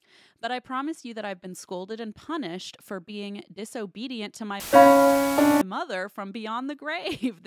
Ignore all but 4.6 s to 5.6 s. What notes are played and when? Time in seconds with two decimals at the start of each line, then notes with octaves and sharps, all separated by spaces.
4.73 C#4 C#5 F5 B5
5.38 D4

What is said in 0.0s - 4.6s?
But I promise you that I've been scolded and punished for being disobedient to my